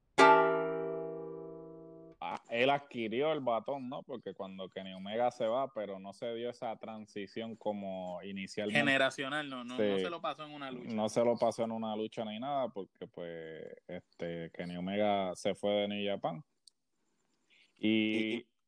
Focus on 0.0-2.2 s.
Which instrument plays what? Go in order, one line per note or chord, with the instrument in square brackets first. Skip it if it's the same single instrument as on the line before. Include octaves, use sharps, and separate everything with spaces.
[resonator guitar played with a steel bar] E3 C#4 G4 A#4 E5 A5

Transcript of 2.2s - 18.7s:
él adquirió el batón, ¿no? Porque cuando Kenny Omega se va, pero no se dio esa transición como inicialmente. Generacional, no, no, no se lo pasó en una lucha. No se lo pasó en una lucha ni nada, porque pues este Kenny Omega se fue de New Japan. Y,